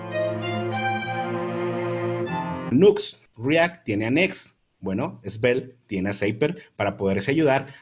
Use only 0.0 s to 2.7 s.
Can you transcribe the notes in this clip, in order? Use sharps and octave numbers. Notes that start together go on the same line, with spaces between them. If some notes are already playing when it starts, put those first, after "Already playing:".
Already playing: A2 F3
D#5
F5
G5
A#2 F3
F2 C3 D#3 A5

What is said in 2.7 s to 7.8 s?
Nux, React tiene a Next, bueno, Svelte tiene a Zaper para poderse ayudar